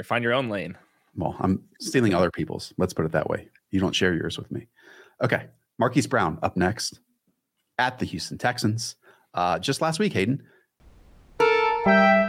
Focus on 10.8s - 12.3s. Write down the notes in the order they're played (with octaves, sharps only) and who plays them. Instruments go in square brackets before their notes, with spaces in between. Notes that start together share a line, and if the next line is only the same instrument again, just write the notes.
[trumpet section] A4 [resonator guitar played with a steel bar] A#4
[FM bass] G3 [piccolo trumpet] E5 [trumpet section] G5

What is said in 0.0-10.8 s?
Find your own lane. Well, I'm stealing other people's. Let's put it that way. You don't share yours with me. Okay. Marquise Brown up next at the Houston Texans. Uh, just last week, Hayden,